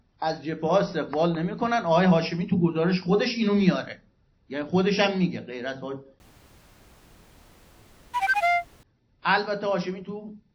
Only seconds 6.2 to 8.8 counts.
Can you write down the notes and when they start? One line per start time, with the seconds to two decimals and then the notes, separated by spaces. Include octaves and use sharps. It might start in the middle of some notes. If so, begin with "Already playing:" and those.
8.14 B5
8.21 G5
8.28 G6
8.35 G#5
8.42 F5